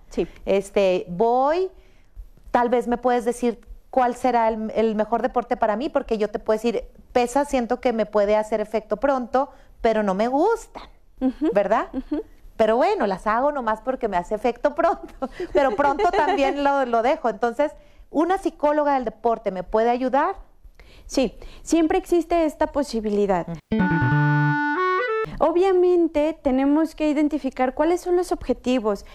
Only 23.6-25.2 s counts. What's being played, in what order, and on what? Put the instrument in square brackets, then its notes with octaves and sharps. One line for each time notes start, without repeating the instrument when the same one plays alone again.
[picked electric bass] A3
[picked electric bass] F#3 [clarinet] D4
[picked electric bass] E3
B2
D3
[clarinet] F#4
B4
A4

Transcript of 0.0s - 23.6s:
Sí. Este, voy, tal vez me puedes decir cuál será el, el mejor deporte para mí, porque yo te puedo decir, pesa, siento que me puede hacer efecto pronto, pero no me gustan, ¿verdad? Pero bueno, las hago nomás porque me hace efecto pronto, pero pronto también lo, lo dejo. Entonces, ¿una psicóloga del deporte me puede ayudar? Sí, siempre existe esta posibilidad.